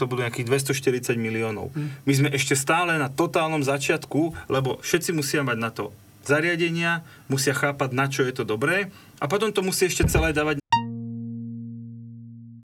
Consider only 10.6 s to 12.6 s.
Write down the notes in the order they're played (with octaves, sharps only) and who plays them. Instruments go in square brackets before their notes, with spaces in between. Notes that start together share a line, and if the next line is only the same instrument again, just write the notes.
[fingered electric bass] A#2 A#3 [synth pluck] A#5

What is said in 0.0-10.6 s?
to budú nejakých 240 miliónov. My sme ešte stále na totálnom začiatku, lebo všetci musia mať na to zariadenia, musia chápať, na čo je to dobré a potom to musí ešte celé dávať